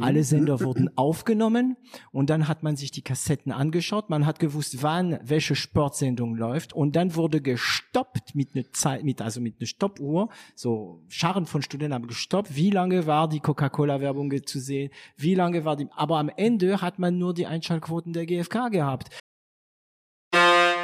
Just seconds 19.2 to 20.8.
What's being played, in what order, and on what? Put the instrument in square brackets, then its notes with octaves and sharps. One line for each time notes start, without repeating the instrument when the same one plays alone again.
[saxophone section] F3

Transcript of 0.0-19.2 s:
Alle Sender wurden aufgenommen und dann hat man sich die Kassetten angeschaut, man hat gewusst, wann welche Sportsendung läuft und dann wurde gestoppt mit einer Zeit, mit, also mit einer Stoppuhr, so Scharen von Studenten haben gestoppt, wie lange war die Coca-Cola-Werbung zu sehen, wie lange war die, aber am Ende hat man nur die Einschaltquoten der GfK gehabt.